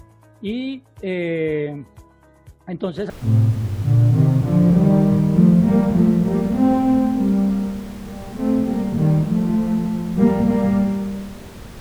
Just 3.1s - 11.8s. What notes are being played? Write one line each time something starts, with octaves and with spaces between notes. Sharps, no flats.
A2 C3
G2 A#2
A#2 D3
C3 D#3
D3 F3
D#3 G3
F3 A3
G3 A#3
F3 A3
G3 A#3
A3 C4
G3 A#3
G3 A#3
A3 C4
G3 A#3
D#3 G3
F3 A3
G3 A#3
G3 A#3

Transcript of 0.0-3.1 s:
Y eh, entonces